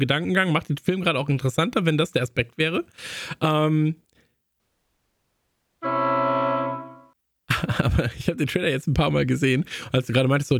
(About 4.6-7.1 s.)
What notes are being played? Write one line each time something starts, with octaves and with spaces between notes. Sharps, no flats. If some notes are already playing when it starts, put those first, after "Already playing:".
C3 C#4 E4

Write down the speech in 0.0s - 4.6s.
Gedankengang. Macht den Film gerade auch interessanter, wenn das der Aspekt wäre. Ähm,